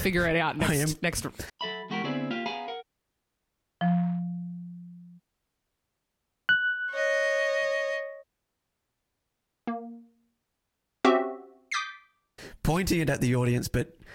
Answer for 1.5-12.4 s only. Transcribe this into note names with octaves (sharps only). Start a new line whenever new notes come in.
F#3 A4 E5 B5
E2 G#3 F#4 G4 A4 A#4
D3 B3 C4 E4 G#4 D5
A#3 F4 G4 F5
B3 G#4 F5 G#5 A#5 B5
A#4 F#5
F3
F#6
C#5 D#5
A#3
C4 C#4 F#4 G4 E5
D6 D#6 G6 A6 B6 C7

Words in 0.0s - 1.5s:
figure it out next. Next,